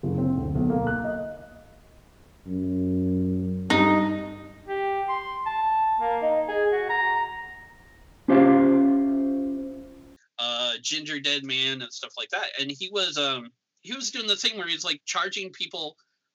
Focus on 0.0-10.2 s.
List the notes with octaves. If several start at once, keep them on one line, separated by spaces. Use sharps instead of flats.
F#1
C4
D2
B1
A#3
F#6
D#5
F#2
G2 D#4
G4
C6
A5
A#3
D#4
G#4
F#4
A#5
C#4 F4 G4 C5 E5 F5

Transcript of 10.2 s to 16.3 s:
uh, Gingerdead Man, and stuff like that. And he was um he was doing the thing where he's like charging people